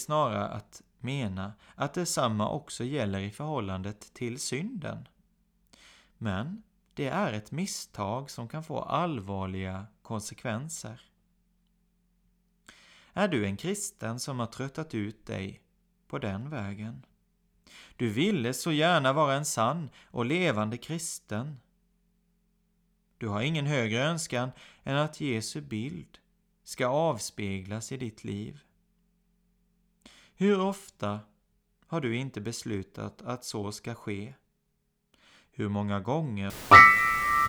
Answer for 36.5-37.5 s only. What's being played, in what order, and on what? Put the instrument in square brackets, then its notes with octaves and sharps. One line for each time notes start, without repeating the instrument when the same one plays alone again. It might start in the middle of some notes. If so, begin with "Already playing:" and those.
[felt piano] D6 E6 A#6 B6 C#7